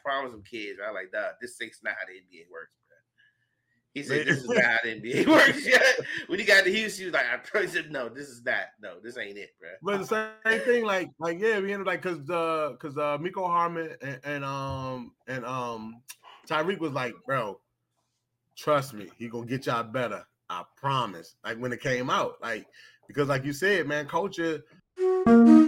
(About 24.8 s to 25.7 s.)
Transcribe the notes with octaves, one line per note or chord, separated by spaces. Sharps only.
F#4
A#3 A#4
D#4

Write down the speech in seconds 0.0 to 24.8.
promise them kids." I like that. This thing's not how the NBA works, bro. He said, "This is not how the NBA works." when he got to Houston, he was like, "I probably said, no, this is not. No, this ain't it, bro." But the same thing, like, like yeah, we ended up like because uh because uh Mecole Hardman and, and um and um Tyreek was like, "Bro, trust me, he gonna get y'all better." I promise. Like when it came out, like because like you said, man, culture.